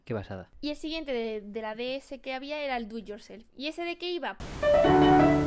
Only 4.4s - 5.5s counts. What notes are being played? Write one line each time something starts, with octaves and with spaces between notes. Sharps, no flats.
D5
E5
D2 D3 A3 D4 F#4 F#5
F#4 F#5
E4 E5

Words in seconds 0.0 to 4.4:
Qué pasada. Y el siguiente de, de la DS que había era el Do It Yourself. ¿Y ese de qué iba?